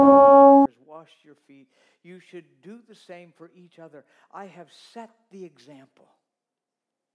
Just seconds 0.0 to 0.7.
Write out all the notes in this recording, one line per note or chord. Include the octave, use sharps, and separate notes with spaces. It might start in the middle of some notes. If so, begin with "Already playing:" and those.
Already playing: C#4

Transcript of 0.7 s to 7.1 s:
has washed your feet, you should do the same for each other. I have set the example.